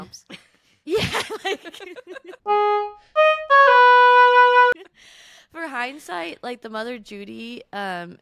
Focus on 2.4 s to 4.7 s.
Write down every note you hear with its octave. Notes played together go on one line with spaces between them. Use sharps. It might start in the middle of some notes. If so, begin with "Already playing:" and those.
G#4
D#5
C#5
B4